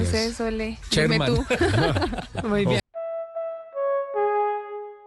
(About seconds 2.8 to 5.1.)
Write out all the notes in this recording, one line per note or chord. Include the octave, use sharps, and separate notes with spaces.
E5
E5
C#5
G#4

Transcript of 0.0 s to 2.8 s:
10? sé, Sole. Dime Sherman. tú. Muy O bien.